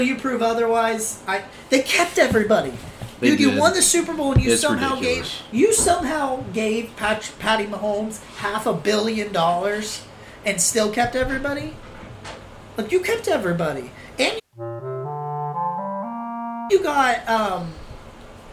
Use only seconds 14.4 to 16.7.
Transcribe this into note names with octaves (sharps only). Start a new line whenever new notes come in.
A#2
C3
D3
F3
G3
A#3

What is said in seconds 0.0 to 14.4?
you prove otherwise, I they kept everybody. They Dude, you won the Super Bowl and you It's somehow ridiculous. gave you somehow gave Pat, Patty Mahomes half a billion dollars and still kept everybody. Like you kept everybody, and